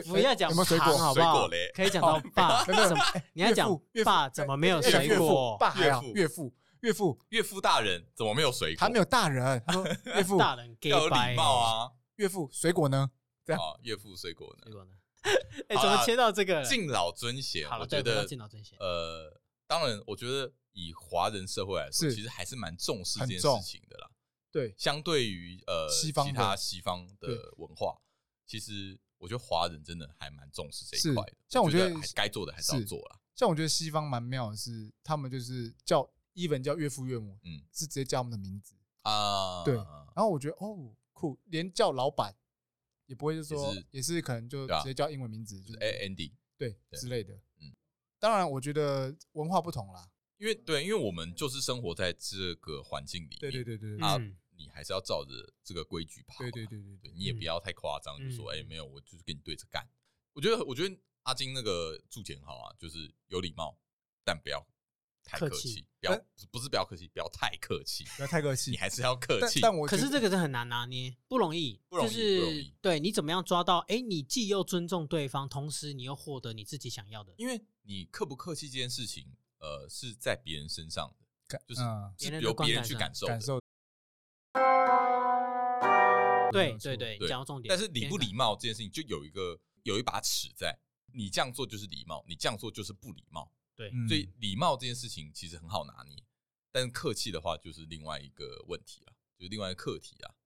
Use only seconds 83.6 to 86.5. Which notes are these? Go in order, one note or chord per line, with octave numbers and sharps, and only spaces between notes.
C4 F#5 C6
B3
B2 G3 A#4 D6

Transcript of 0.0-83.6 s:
不要讲有没有水果，好不好？可以讲到爸，怎么？你要讲爸怎么没有水果？爸还好，岳父，岳父，岳父大人怎么没有水果？他没有大人，他说 岳父大人要有礼貌啊。岳父水果呢？这样，岳父水果呢？水果呢？哎，怎么切到这个？敬老尊贤，我觉得敬老尊贤。呃，当然，我觉得以华人社会来说，其实还是蛮重视这件事情的啦。对，相对于呃西方其他西方的文化，其实我觉得华人真的还蛮重视这一块的。像我觉得该做的还是要做啦。像我觉得西方蛮妙的是，他们就是叫 even 叫岳父岳母，嗯，是直接叫他们的名字啊。对，然后我觉得哦酷，连叫老板 也不会是说，也是可能就直接叫英文名字，就是 Andy 对之类的。嗯，当然我觉得文化不同啦，因为对，因为我们就是生活在这个环境里面，对对对对啊，你还是要照着这个规矩跑。对对对对对，你也不要太夸张，就说哎没有，我就是跟你对着干。我觉得，我觉得。阿金那个注解很好啊，就是有礼貌，但不要太客气，不要不是不要客气，不要太客气，不要太客气，你还是要客气。但我可是这个是很难拿捏，不容易，不容易，就是不容易。对，你怎么样抓到？哎，你既又尊重对方，同时你又获得你自己想要的。因为你客不客气这件事情，呃，是在别人身上的，就是由别人去感受，感受。